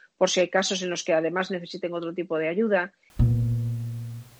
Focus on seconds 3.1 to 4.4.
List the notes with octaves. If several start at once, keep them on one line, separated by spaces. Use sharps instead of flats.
A#2 B3